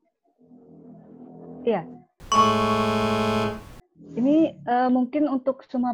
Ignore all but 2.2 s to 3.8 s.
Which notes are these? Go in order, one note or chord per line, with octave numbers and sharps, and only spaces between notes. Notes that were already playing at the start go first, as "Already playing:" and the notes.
A2 G#3 A3 C#6